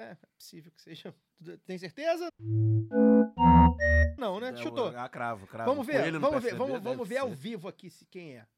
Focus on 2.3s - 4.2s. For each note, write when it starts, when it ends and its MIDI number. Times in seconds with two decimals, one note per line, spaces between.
2.42 2.78 45
2.93 3.21 57
2.93 3.21 61
2.93 3.21 71
3.39 3.66 39
3.39 3.66 52
3.39 3.66 53
3.39 3.66 59
3.39 3.66 82
3.80 4.02 39
3.80 4.02 74
3.80 4.02 94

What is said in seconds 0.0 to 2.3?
É, é possível que seja. Tem certeza?